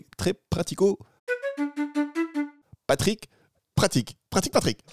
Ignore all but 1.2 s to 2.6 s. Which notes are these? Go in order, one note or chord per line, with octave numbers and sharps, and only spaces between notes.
B4
C#5
D4
D4
D4
E4
D4